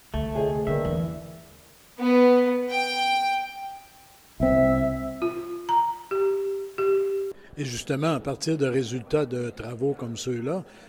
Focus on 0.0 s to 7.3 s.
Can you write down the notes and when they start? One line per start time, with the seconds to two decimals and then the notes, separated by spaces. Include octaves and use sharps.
0.14 D2 A3
0.34 C3 G#4 D#5
0.67 G2 D3 A#3 E5
0.85 E2
1.99 B3
2.70 G5
4.40 C2 C4 E5
5.22 F4
5.69 A#5
6.11 G4
6.78 G4